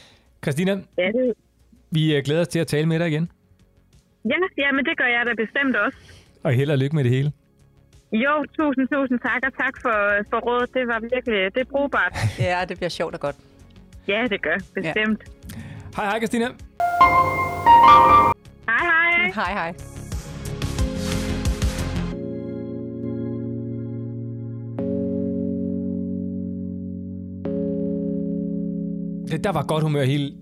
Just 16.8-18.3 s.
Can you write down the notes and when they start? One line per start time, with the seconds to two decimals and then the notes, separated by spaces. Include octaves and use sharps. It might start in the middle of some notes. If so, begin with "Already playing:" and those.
Already playing: F5
17.01 C6
17.66 A#5
17.83 C6
17.88 D6
18.09 D6